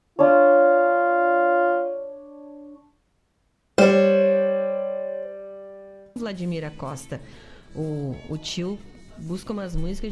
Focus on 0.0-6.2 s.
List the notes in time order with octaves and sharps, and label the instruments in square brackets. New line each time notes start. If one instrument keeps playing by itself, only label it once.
[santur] D4 C#5 [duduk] F4
[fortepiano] G3 [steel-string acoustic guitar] C5 C#5